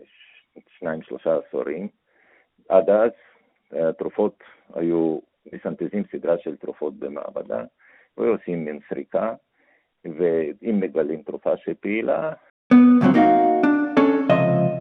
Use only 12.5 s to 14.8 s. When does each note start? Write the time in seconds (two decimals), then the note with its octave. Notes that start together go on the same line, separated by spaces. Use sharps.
12.71 B3
13.01 D2 G2 A#2 F#3 C4
13.14 A#3 D#4 F#4 F5
13.63 D4
13.97 C#4 D4 A4
14.30 C#2 C3 F3 D#5 E5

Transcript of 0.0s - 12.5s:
כשניים, שלושה עשורים. עד אז התרופות היו מסנתזים סדרה של תרופות במעבדה, ועושים מין סריקה, ואם מגלים תרופה שפעילה,